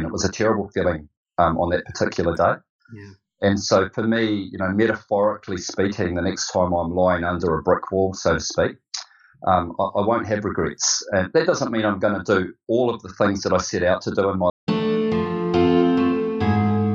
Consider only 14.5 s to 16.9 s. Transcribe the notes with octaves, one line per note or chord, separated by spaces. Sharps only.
A3 D4
F3
C4 F4 A4
A3
G#2 E4 G#4